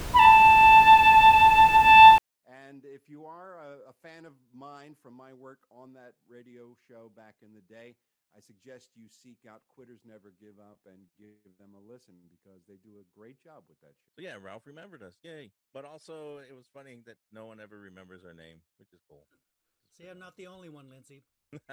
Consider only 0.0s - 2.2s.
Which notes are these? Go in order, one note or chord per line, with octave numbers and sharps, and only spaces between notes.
B5
A5
A5